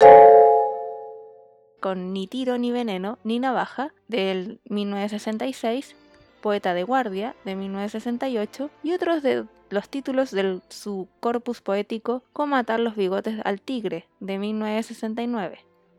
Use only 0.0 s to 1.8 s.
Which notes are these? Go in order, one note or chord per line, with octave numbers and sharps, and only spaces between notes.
A4 C5 C#5 F5 G#5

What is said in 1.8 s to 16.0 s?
con Ni tiro ni veneno ni navaja del 1966, Poeta de guardia de 1968 y otros de los títulos de su corpus poético como Atar los bigotes al tigre de 1969.